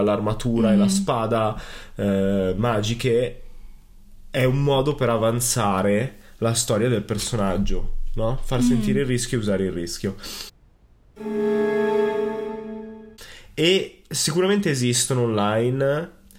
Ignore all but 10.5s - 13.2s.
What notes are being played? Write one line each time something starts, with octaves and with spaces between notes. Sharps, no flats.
A3 G#4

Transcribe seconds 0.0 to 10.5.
l'armatura mm. e la mm. spada eh, magiche, è un modo per avanzare la storia del personaggio, no? Far mm. sentire il rischio e usare il rischio.